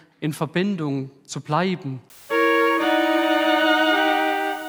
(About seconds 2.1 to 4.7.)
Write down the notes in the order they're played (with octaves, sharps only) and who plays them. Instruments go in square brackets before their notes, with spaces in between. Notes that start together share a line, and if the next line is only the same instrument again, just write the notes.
[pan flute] E4 [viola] A#4 [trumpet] C#5
[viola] D#4 F#5 [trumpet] D5
[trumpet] G4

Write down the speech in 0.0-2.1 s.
in Verbindung zu bleiben,